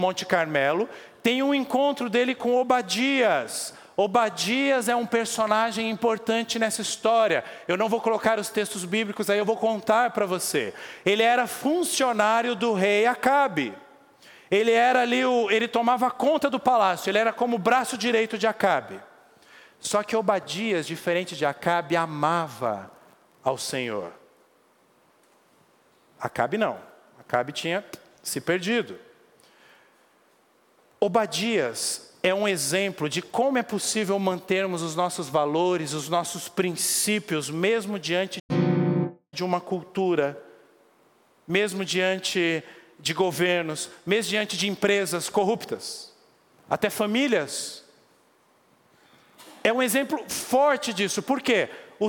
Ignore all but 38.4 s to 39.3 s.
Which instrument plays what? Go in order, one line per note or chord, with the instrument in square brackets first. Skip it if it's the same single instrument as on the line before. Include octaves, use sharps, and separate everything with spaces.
[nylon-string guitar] A#2 D3 F3 F#3 B3 C4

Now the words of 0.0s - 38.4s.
Monte Carmelo, tem um encontro dele com Obadias. Obadias é um personagem importante nessa história. Eu não vou colocar os textos bíblicos aí, eu vou contar para você. Ele era funcionário do rei Acabe. Ele era ali, o, ele tomava conta do palácio, ele era como o braço direito de Acabe. Só que Obadias, diferente de Acabe, amava ao Senhor. Acabe não. Acabe tinha se perdido. Obadias é um exemplo de como é possível mantermos os nossos valores, os nossos princípios, mesmo diante